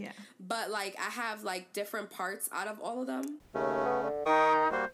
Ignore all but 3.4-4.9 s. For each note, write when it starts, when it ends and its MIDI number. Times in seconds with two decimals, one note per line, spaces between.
3.54 3.82 39
3.54 4.08 49
3.54 4.08 57
3.54 4.08 61
3.86 3.99 59
4.03 4.25 50
4.26 4.70 51
4.26 4.70 63
4.26 4.53 79
4.26 4.53 85
4.26 4.53 87
4.71 4.85 55
4.71 4.85 58
4.71 4.85 66
4.71 4.85 72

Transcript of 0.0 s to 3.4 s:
Yeah. But like i have like different parts out of all of them.